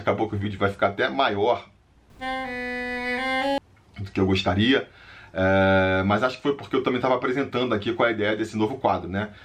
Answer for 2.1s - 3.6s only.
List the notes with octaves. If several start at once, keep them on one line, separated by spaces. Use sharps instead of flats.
C4
B3
C4
C#4